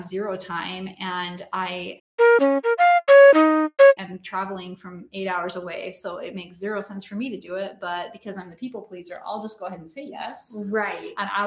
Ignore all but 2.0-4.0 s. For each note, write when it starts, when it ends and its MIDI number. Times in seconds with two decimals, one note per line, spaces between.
2.19 2.37 70
2.40 2.58 61
2.64 2.73 70
2.78 2.97 77
3.08 3.33 73
3.34 3.65 63
3.79 3.90 73